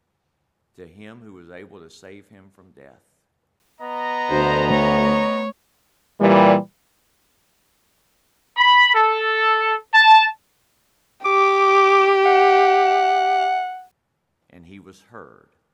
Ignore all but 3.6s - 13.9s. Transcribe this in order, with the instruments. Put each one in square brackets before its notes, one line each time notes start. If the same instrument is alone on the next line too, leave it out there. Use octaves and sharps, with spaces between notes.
[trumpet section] B3 D#5 A#5
[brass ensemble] D2 [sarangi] C5
[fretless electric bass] A3 [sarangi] C#5
[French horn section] A#2 E3 G3
[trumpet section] B5
A4
A5
[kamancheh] G4 [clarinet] D6
[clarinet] F#5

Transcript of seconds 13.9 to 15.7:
And he was heard